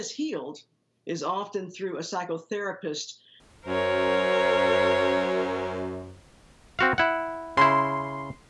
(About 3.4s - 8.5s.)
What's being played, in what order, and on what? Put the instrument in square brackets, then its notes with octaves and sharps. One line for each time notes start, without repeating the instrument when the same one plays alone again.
[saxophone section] F#2 [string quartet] A#4 C5 C#5
[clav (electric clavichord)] C4 F#4 F5
E4 F#5
[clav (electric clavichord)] C#3 E4 [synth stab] C6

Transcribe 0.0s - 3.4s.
is healed is often through a psychotherapist